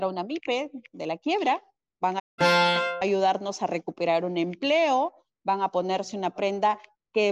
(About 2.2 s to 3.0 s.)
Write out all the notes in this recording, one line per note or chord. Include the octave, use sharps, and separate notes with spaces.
F3 C5 F5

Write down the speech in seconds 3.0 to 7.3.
ayudarnos a recuperar un empleo, van a ponerse una prenda que